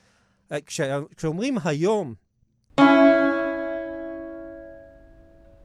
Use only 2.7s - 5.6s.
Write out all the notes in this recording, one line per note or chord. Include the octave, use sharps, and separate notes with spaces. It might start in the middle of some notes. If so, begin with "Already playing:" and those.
C#4 E4